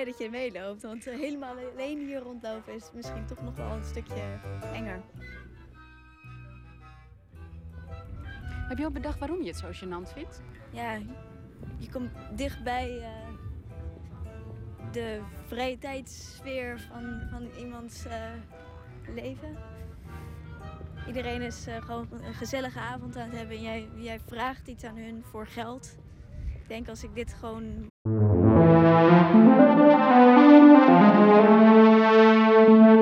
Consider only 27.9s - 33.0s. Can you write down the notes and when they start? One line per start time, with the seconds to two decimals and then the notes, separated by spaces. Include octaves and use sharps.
28.05 A2
28.18 G#2
28.32 F2
28.43 A2
28.56 E3
29.08 F3
29.34 A3
29.47 C4
29.59 D4
29.77 D4
29.94 C4
30.11 B3
30.37 D4
30.62 D4
30.75 C4
30.88 F3
31.01 G#3
31.14 G#3
31.39 A3
32.68 A3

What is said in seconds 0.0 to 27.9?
dat je meeloopt. Want eh, helemaal alleen hier rondlopen is misschien toch nog wel een stukje enger. Heb je al bedacht waarom je het zo gênant vindt? Ja, je komt dichtbij eh, de vrije tijdssfeer van, van iemands eh, leven. Iedereen is eh, gewoon een gezellige avond aan het hebben. En jij, jij vraagt iets aan hun voor geld. Ik denk als ik dit gewoon